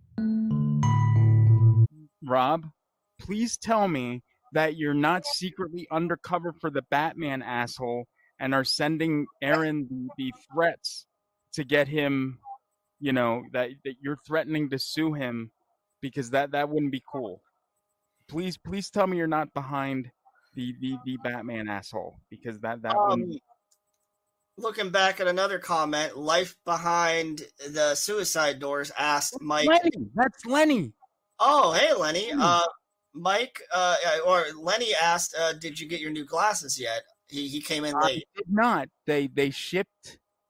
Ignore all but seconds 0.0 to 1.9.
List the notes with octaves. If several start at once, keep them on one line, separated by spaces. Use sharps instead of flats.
A3
D3
A2 B5
A2
A#2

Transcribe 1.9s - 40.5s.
Rob, please tell me that you're not secretly undercover for the Batman asshole and are sending Aaron the, threats to get him, you know, that, that you're threatening to sue him because that, that wouldn't be cool. Please, please tell me you're not behind the, the, the Batman asshole because that, that Um, wouldn't looking back at another comment, life behind the suicide doors asked Mike. Lenny, that's Lenny. Oh, hey Lenny. Hmm. Uh, Mike, uh, or Lenny asked, uh, "Did you get your new glasses yet?" He he came in I late. did not. They they shipped